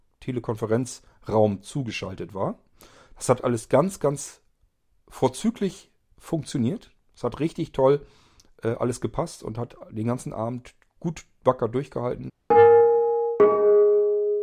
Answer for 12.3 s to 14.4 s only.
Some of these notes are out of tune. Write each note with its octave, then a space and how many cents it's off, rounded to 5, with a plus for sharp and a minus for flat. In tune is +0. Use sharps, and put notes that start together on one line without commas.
A#4 +0 G#5 +0
G#4 +0 D#5 +10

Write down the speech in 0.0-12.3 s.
Telekonferenzraum zugeschaltet war. Das hat alles ganz, ganz vorzüglich funktioniert. Es hat richtig toll äh, alles gepasst und hat den ganzen Abend gut wacker durchgehalten.